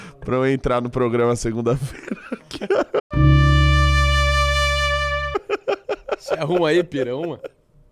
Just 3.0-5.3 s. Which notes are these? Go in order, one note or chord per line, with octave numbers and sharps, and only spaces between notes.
C#2 D#4 D5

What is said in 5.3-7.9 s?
Você arruma aí, pira, uma.